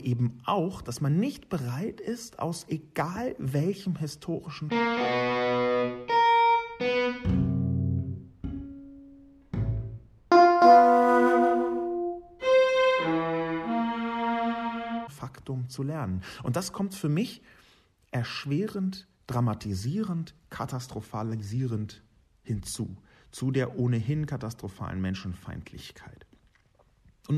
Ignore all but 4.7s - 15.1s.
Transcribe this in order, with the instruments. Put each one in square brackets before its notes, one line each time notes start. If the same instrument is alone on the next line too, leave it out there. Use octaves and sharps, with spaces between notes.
[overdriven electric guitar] A#3
B3 F#4
A#4
B3
[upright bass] F#2 C3
C#4
A1 A3
[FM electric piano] F4
[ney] B3 [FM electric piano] F4
[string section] C5
E3
A#3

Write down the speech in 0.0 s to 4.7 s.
eben auch, dass man nicht bereit ist, aus egal welchem historischen